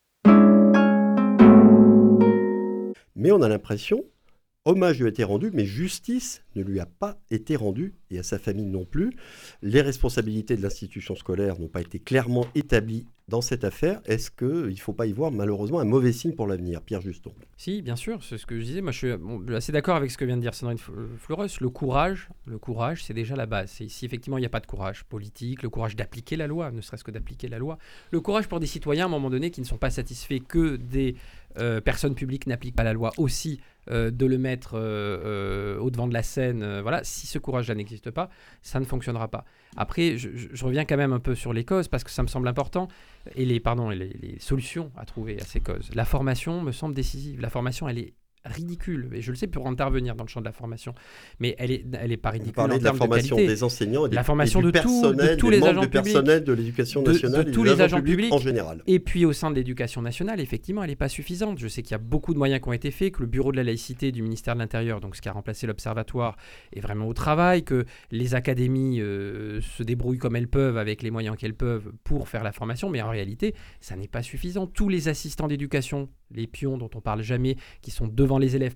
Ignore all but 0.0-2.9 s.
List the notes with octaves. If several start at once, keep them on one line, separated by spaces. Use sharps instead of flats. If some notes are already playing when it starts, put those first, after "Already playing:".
G#3 C#4 D4 E4
G#5 C#6 F6
C4
A2 G#3 A3 B3 C4 F#4
A#4